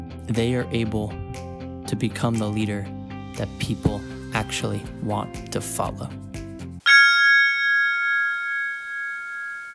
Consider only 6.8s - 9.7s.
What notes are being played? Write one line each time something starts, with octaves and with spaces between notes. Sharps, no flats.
F6 G#6 C#7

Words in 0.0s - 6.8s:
they are able to become the leader that people actually want to follow.